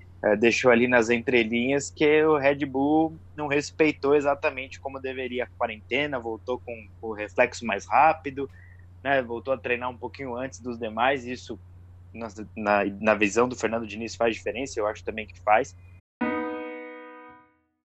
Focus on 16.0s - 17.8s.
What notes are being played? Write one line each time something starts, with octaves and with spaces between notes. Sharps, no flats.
B3 D#4 D#5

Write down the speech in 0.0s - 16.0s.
é, deixou ali nas entrelinhas que o Red Bull não respeitou exatamente como deveria a quarentena, voltou com o reflexo mais rápido, né, voltou a treinar um pouquinho antes dos demais, isso na, na, na, visão do Fernando Diniz faz diferença, eu acho também que faz.